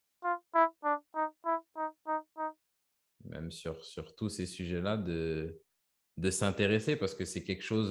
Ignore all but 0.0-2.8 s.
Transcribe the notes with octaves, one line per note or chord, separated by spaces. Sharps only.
F4
E4
D4
D#4
E4
D#4
D#4
D#4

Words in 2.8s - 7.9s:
Même sur, sur tous ces sujets-là, de, de s'intéresser parce que c'est quelque chose.